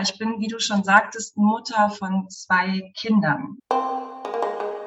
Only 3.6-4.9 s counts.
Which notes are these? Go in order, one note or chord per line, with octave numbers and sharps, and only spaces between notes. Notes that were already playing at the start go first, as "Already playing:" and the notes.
C4
G#3
A#3
G#3
G#3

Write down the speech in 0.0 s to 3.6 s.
ich bin, wie du schon sagtest, Mutter von zwei Kindern,